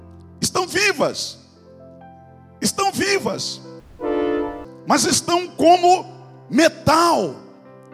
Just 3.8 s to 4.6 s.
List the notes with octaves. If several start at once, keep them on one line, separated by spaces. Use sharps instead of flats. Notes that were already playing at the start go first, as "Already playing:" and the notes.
D4 D#4 F4 A4 B4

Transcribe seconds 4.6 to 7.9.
mas estão como metal